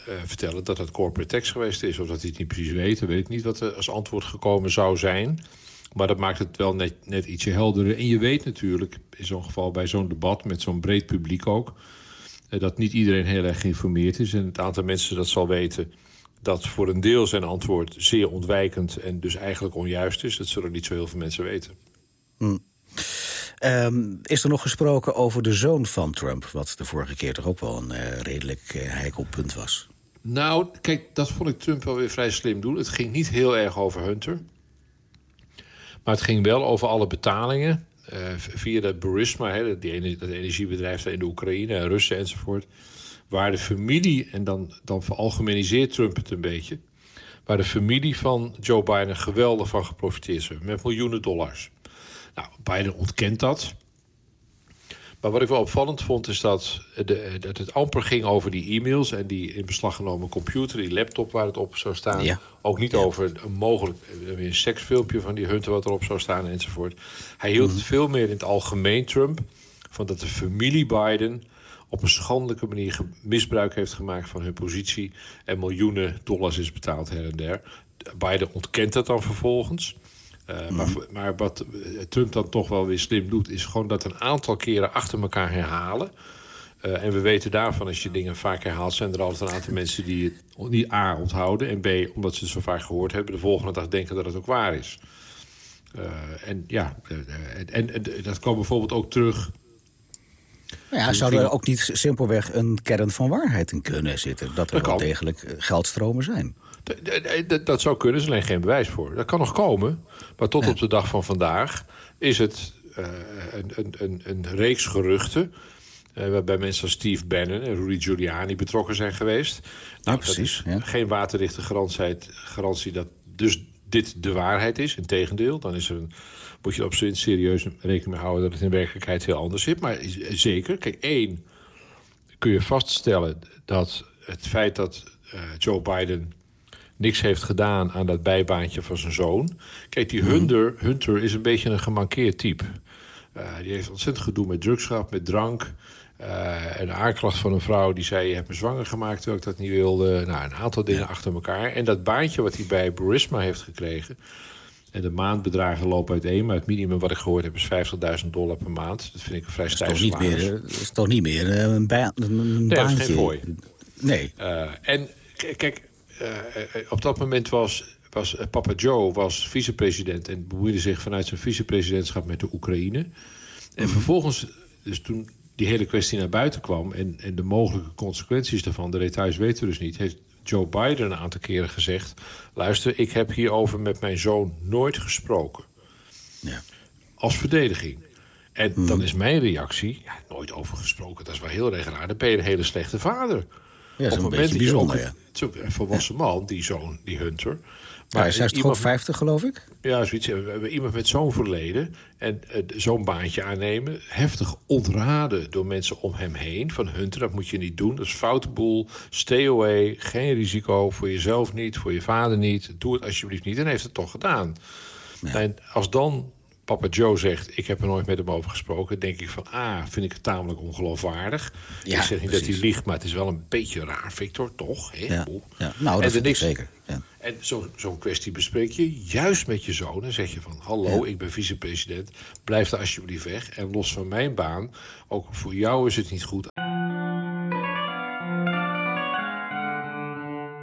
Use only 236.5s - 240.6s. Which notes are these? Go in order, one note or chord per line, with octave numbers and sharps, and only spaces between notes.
F3 F#5
D4
F3
D4 B4
C#5
D5
B3 F5
F3
F5
D4 D5
D5
B3
C#5
F#5
G#3 F5
D3 F#5
D3
D3